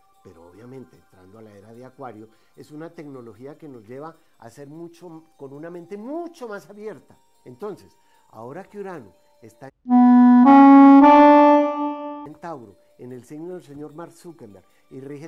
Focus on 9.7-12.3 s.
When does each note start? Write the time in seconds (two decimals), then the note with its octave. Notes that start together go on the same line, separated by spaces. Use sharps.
9.88 B3
10.45 C#4
11.01 D4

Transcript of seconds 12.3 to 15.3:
en Tauro, en el signo del señor Mark Zuckerberg y rige